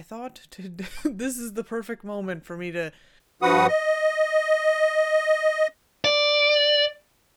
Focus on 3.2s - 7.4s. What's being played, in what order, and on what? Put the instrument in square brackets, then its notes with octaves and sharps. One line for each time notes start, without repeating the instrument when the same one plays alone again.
[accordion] G2 F3 F#4 B4 F#5 D#6
D#5
[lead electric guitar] D5